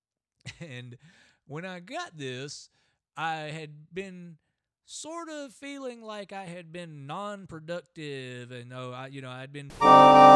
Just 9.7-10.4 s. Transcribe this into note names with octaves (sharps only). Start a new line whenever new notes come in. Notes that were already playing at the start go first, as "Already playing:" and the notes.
D3 G3 C4 D#4 A#5 D6
A#5 D6